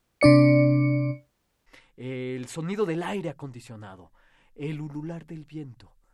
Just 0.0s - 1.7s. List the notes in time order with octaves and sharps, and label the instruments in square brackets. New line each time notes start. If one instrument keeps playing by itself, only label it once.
[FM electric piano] C3 D4 D5 C#7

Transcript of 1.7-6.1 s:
el sonido del aire acondicionado, el ulular del viento.